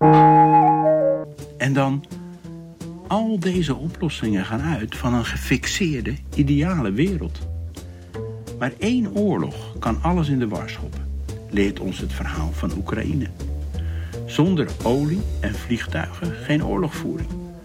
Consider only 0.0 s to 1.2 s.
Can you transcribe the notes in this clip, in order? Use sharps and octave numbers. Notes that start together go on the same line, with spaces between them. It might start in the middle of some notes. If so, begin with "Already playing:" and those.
D#3 G#5
F#5
G#5
D#5
C#5